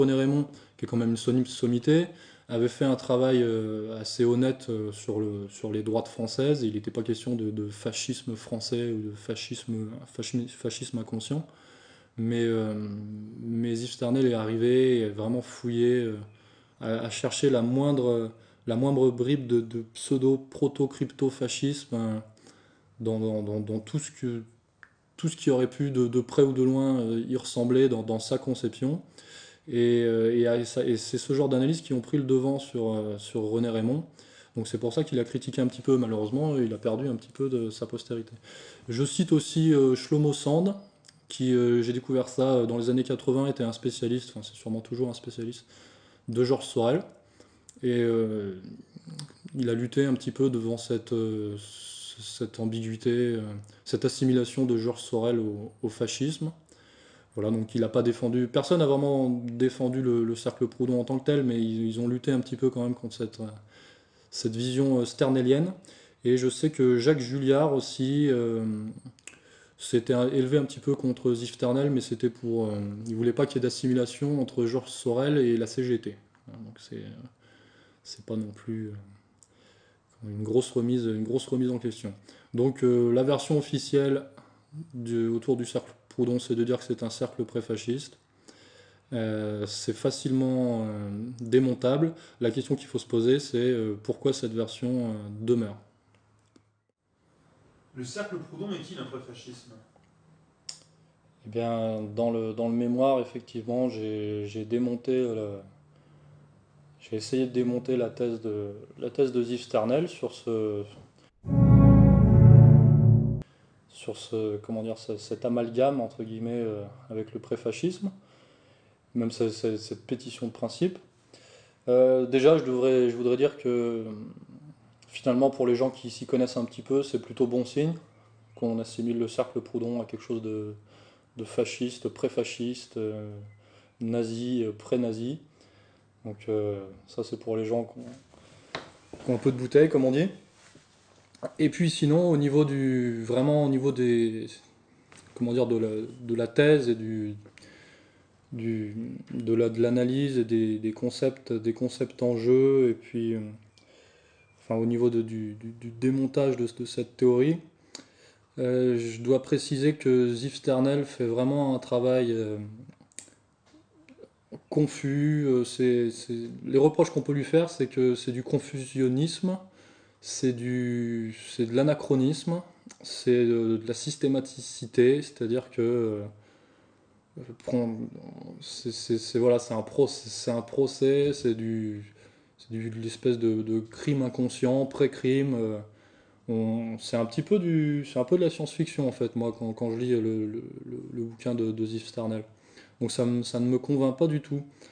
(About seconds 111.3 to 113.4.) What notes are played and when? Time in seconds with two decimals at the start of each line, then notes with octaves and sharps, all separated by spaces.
111.46 B1 E2 A#2 D3 G3 C#4
112.21 F#2 A#2 D3 F#3 A3
112.89 A1